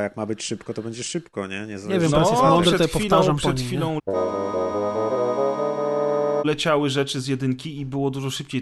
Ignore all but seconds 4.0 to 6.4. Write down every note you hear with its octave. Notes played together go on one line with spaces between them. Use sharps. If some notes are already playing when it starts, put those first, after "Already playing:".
G2
F#2 G#3 B3 D#4
G2
F#2
G#2
A2
C3
B2
C#3
D3
D3